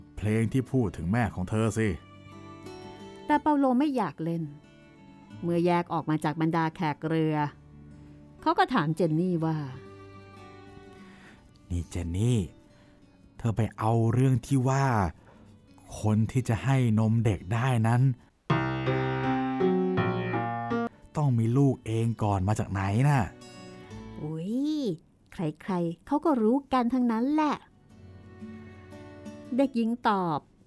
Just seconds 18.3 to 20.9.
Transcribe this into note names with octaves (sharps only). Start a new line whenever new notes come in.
C2
C3
C4
F#3
A#1
A#2
A#3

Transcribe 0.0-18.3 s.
เพลงที่พูดถึงแม่ของเธอสิแต่เปาโลไม่อยากเล่นเมื่อแยกออกมาจากบรรดาแขกเรือเขาก็ถามเจนนี่ว่านี่เจนนี่เธอไปเอาเรื่องที่ว่าคนที่จะให้นมเด็กได้นั้น